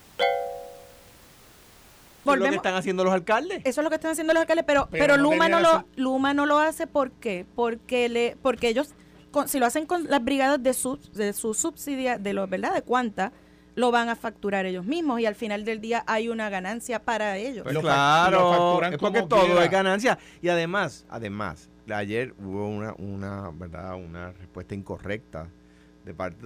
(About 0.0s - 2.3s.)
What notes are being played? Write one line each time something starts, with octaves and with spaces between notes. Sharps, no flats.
B4 C#5 F5 G5